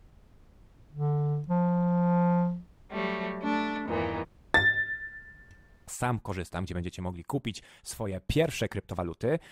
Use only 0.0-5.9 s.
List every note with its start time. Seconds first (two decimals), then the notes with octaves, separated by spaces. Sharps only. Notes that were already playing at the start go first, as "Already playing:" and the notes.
0.92 D3
1.48 F3
2.91 F#3 G3 A3
3.42 A3 D4
3.87 E2 G2 A#2 D#3 E3
4.54 A6